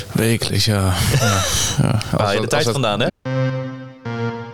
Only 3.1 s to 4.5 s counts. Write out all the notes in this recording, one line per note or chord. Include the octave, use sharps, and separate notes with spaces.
C3
A#2